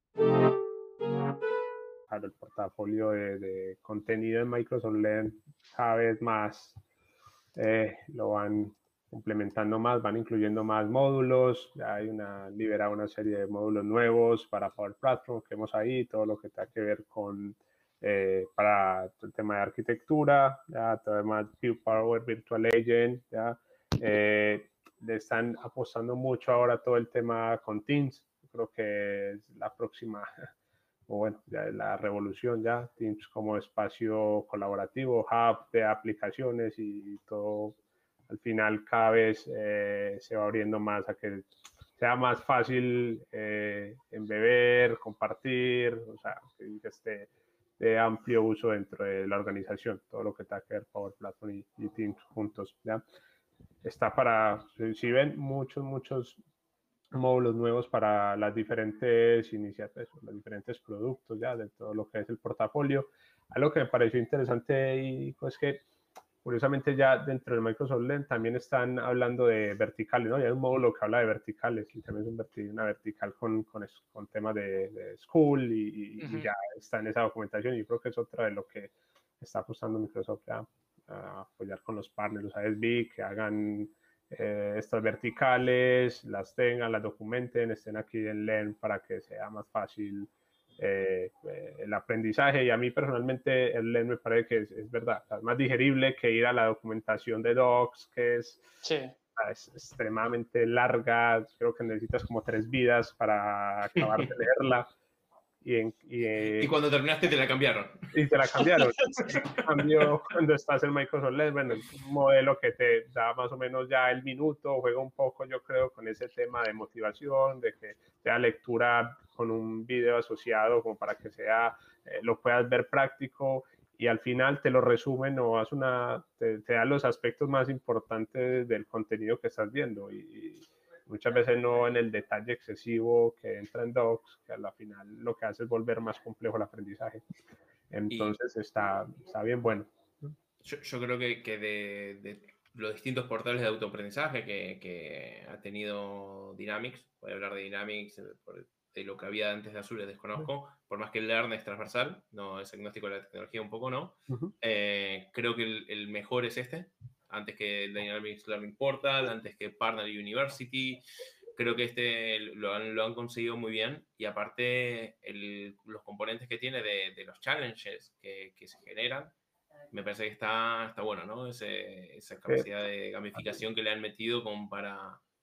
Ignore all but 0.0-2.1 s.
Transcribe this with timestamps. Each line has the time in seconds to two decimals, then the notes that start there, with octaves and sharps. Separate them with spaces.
0.17 C3 F3 A3 C4 D#4 G4 A4
1.00 C#3 F#3 A#3 G#4 A#4
1.41 A4 B4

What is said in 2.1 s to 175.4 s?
el portafolio de, contenido en Microsoft Learn cada vez más eh, lo van implementando más, van incluyendo más módulos, ya hay una, liberado una serie de módulos nuevos para Power Platform que vemos ahí, todo lo que tenga que ver con eh, para el tema de arquitectura, ya tema Power Virtual Agent, ya eh, le están apostando mucho ahora todo el tema con Teams. creo que es la próxima, o bueno, ya es la revolución ya, Teams como espacio colaborativo, hub de aplicaciones y todo. Al final cada vez eh, se va abriendo más a que sea más fácil eh, embeber, compartir, o sea, que esté de amplio uso dentro de la organización, todo lo que tenga que ver Power Platform y, y Teams juntos, ¿ya? está para, si ven muchos, muchos módulos nuevos para las diferentes iniciativas, los diferentes productos ya de todo lo que es el portafolio. Algo que me pareció interesante y pues que curiosamente ya dentro de Microsoft Lens también están hablando de verticales, ¿no? hay un módulo que habla de verticales y también es una vertical con, con, con temas de, school y, ya está en esa documentación y creo que es otra de lo que está apostando Microsoft ya apoyar con los partners, los ASB, que hagan eh, estas verticales, las tengan, las documenten, estén aquí en LEN para que sea más fácil eh, el aprendizaje y a mí personalmente el LED me parece que es, verdad, es más digerible que ir a la documentación de docs, que es, es extremadamente larga, creo que necesitas como tres vidas para acabar de leerla. Y, y, cuando terminaste te la cambiaron. Y te la cambiaron. cambio, cuando estás en Microsoft LED, bueno, un modelo que te da más o menos ya el minuto, juega un poco, yo creo, con ese tema de motivación, de que sea lectura con un video asociado, como para que sea, eh, lo puedas ver práctico y al final te lo resumen o hace una, te, da los aspectos más importantes del contenido que estás viendo. y muchas veces no en el detalle excesivo que entra en Docs, que a la final lo que hace es volver más complejo el aprendizaje. Entonces está, está bien bueno. Yo, yo creo que, que de, de, los distintos portales de autoaprendizaje que, que, ha tenido Dynamics, voy a hablar de Dynamics, de lo que había antes de Azure, desconozco, por más que el Learn es transversal, no es agnóstico de la tecnología un poco, ¿no? eh, creo que el, el mejor es este, antes que Dynamics Learning Portal, antes que Partner University. Creo que este lo han, lo han conseguido muy bien y aparte el, los componentes que tiene de, de los challenges que, que, se generan, me parece que está, está bueno, ¿no? Ese, esa capacidad de gamificación que le han metido como para,